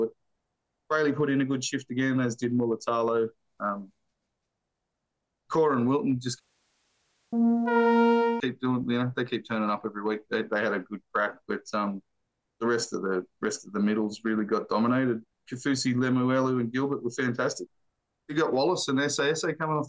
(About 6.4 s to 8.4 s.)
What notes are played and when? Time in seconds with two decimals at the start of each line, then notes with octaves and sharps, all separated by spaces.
7.33 A#3
7.67 A#4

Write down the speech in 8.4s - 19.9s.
keep doing, you know, they keep turning up every week. They, they had a good crack, but um, the rest of the rest of the middles really got dominated. Kaufusi, Lemuelu, and Gilbert were fantastic. You got Wallace and SASA coming off